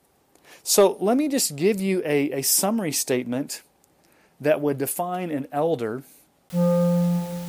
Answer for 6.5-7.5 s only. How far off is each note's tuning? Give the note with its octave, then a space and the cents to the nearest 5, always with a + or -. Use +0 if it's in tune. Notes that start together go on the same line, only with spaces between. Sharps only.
F3 -5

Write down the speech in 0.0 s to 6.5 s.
So let me just give you a, a summary statement that would define an elder